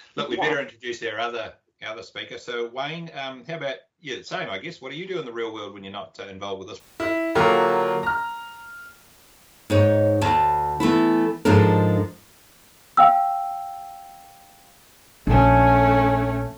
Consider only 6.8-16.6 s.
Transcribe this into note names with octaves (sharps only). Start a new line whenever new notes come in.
E4
D3 F#3 A#3 F4 G4
A#5 F6
G#2 D#4 C#5
D2 A5
E3 A3 B3 E4
G#2 F3 G#3 D4 A4 A#4
F5 G5 E6
A#1 A3 C#4 D4 G#5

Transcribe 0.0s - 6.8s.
look, we better introduce our other other speaker. So Wayne, um, how about yeah, same I guess. What do you do in the real world when you're not uh, involved with this